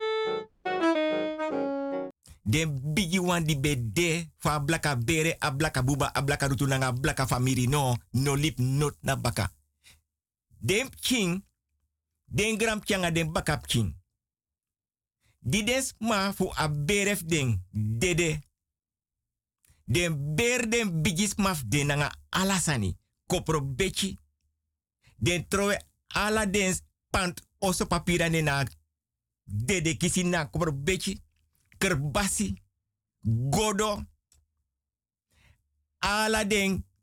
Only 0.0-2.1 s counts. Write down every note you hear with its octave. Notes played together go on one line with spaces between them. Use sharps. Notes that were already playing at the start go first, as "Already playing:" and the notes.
Already playing: A4
G#2 D#3 F#3
G#2 D#3 F#3 F#4
E4
D#4
G#2 D#3 F#3
D#4
G#2 D#3 F#3 C#4
D#3 F#3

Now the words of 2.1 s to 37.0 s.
Den bigi wan di be de fa blaka bere a blaka buba a blaka rutu nanga blaka famiri no. No lip not na baka. Den king. Den gram kyanga den baka king. Di des ma fu a beref den dede. Den ber den bigis maf den nanga alasani. Kopro bechi. Den trowe ala den pant oso papira ne na dede kisi na kopro bechi. Kerbasi. Godo. Ala den